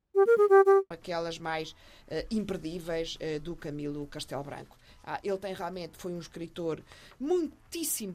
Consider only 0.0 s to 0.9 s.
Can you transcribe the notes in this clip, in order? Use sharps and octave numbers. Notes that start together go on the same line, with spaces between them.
G4
A#4
G#4
G4
G4